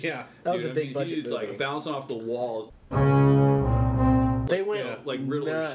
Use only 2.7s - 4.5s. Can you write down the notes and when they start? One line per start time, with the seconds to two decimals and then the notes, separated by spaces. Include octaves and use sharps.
2.93 C#2 C#3 C#4
3.62 C2 A#2 C4
3.97 C4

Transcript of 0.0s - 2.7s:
Yeah. That was Dude, a I big mean, budget He's movie. like bouncing off the walls.